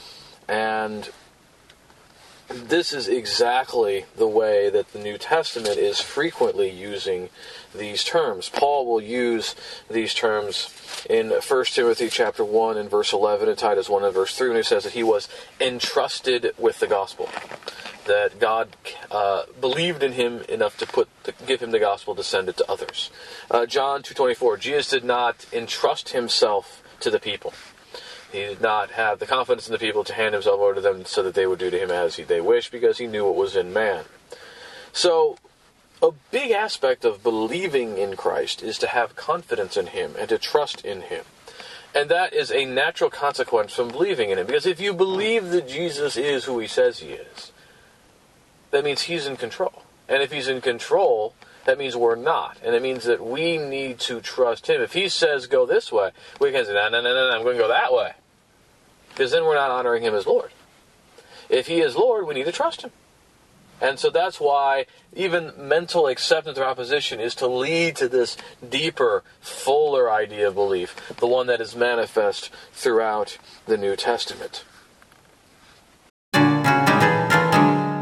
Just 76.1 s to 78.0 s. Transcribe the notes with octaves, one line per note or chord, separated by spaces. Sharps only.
A#2 D3 F#4 D5 G#5
C#3 C#4 F#4
A#2 G3 G#3 D#4
E3 D#4 G#4 A4
E3 A3 F4 A#4
D3 F#3 G#3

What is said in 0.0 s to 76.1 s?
And this is exactly the way that the New Testament is frequently using these terms. Paul will use these terms in 1 Timothy chapter 1 and verse 11 and Titus 1 and verse 3 when he says that he was entrusted with the gospel that God uh, believed in him enough to put to give him the gospel to send it to others. Uh, John 2:24 Jesus did not entrust himself to the people. He did not have the confidence in the people to hand himself over to them so that they would do to him as he, they wished because he knew what was in man. So a big aspect of believing in Christ is to have confidence in him and to trust in him. And that is a natural consequence from believing in him. Because if you believe that Jesus is who he says he is, that means he's in control. And if he's in control, that means we're not. And it means that we need to trust him. If he says go this way, we can say, no, no, no, no I'm going to go that way. Because then we're not honoring him as Lord. If he is Lord, we need to trust him. And so that's why even mental acceptance or opposition is to lead to this deeper, fuller idea of belief, the one that is manifest throughout the New Testament.